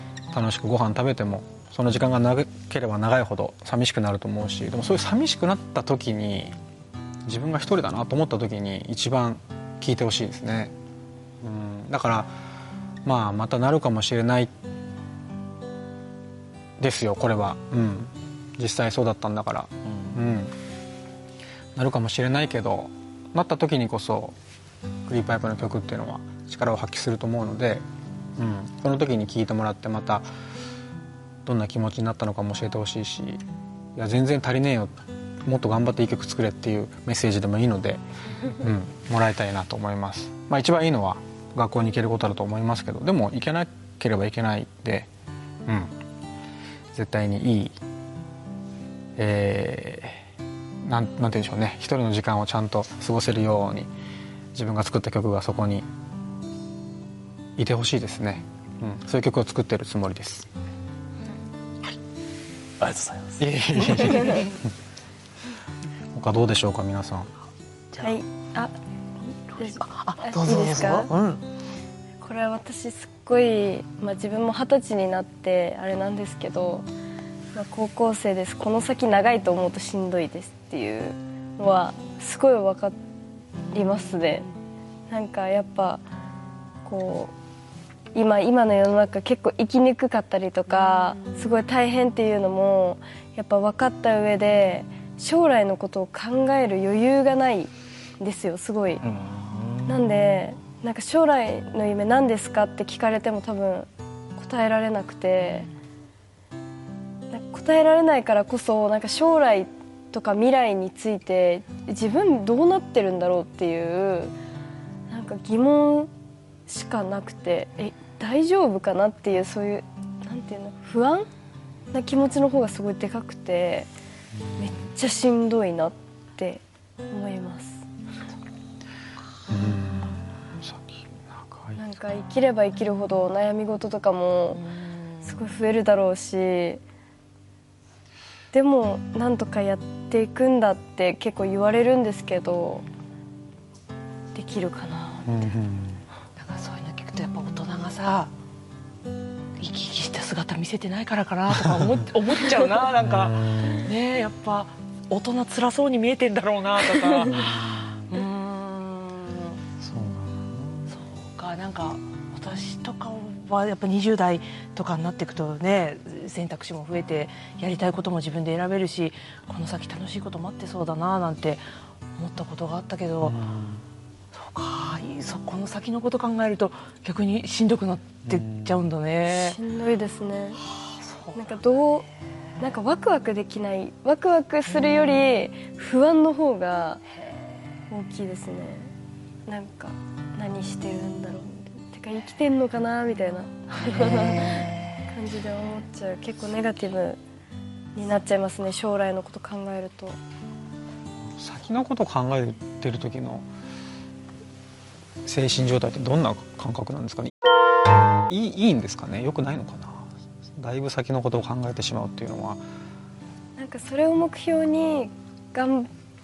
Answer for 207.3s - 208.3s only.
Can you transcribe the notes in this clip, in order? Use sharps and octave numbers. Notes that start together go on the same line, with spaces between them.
F4 A#4 B4 A#6 G7
G#2 A5 A#5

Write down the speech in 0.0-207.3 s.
楽しくご飯食べてもその時間が長ければ長いほど寂しくなると思うしでもそういう寂しくなった時に自分が一人だなと思った時に一番聞いてほしいですね、うん、だからまあまたなるかもしれないですよこれは、うん、実際そうだったんだから、うん、うん、なるかもしれないけどなった時にこそクリーパイプの曲っていうのは力を発揮すると思うので、うん、その時に聴いてもらってまたどんな気持ちになったのかも教えてほしいしいや全然足りねえよ。もっと頑張っていい曲作れっていうメッセージでもいいので、うん、もらいたいなと思います。まあ、一番いいのは学校に行けることだと思いますけどでも行けなければいけないで、うん、絶対にいい、えー、なんなんて言うんでしょうね。一人の時間をちゃんと過ごせるように自分が作った曲がそこにいてほしいですね、うん、そういう曲を作ってるつもりです。はい、ありがとうございます。他どうでしょうか皆さん。はい。ああどうぞいいですか、うん、これは私すっごい、まあ、自分も二十歳になってあれなんですけど、まあ、高校生です。この先長いと思うとしんどいですっていうのはすごい分かりますね。なんかやっぱこう今今の世の中結構生きにくかったりとかすごい大変っていうのもやっぱ分かった上で将来のことを考える余裕がないんですよすごい。なんでなんか将来の夢何ですかって聞かれても多分答えられなくて答えられないからこそなんか将来とか未来について自分どうなってるんだろうっていうなんか疑問しかなくてえ大丈夫かなっていうそういうなんていうの不安な気持ちの方がすごいでかくてめっちゃしんどいなって思います。なんか生きれば生きるほど悩み事とかもすごい増えるだろうしでもなんとかやっていくんだって結構言われるんですけどできるかな。うんうん。だからそういうの聞くとやっぱ大人がさ生き生きした姿見せてないからかなとか思っ 思っちゃうななんか。ねえやっぱ大人辛そうに見えてんだろうなとか。うーん。そうそうかなんか私とか はやっぱ20代 とかになっていくとね選択肢も増えてやりたいことも自分で選べるしこの先楽しいこと待ってそうだななんて思ったことがあったけど、そうかいいそこの先のこと考えると逆にしんどくなってっちゃうんだね。し。んどいですね。そうなんかどうなんかワクワクできないワクワクするより不安の方が大きいですね。なんか何してるんだろう。みたいなてか生きてんのかなみたいな。感じで思っちゃう。結構ネガティブになっちゃいますね将来のこと考えると。先のことを考えてる時の精神状態ってどんな感覚なんですかね？